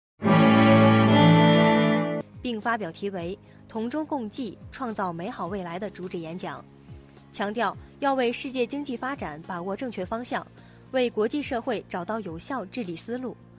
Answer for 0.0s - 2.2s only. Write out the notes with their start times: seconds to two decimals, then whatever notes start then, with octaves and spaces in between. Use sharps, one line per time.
0.22 A2 E3 G3 C#4
1.08 E3 A3 D4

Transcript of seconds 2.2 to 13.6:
并发表题为“同舟共济，创造美好未来”的主旨演讲，强调要为世界经济发展把握正确方向，为国际社会找到有效治理思路，